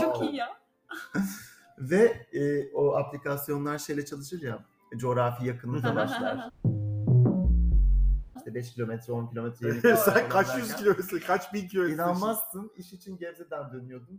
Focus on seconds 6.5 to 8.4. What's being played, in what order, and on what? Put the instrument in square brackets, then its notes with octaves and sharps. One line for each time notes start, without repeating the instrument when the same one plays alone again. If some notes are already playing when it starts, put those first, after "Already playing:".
[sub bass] G#2
B2
F#3
A#1
F#1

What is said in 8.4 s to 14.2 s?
İşte 5 kilometre 10 kilometre Sen kaç yüz kilometre, kaç bin kilometre? İnanmazsın iş için Gebze'den dönüyordum.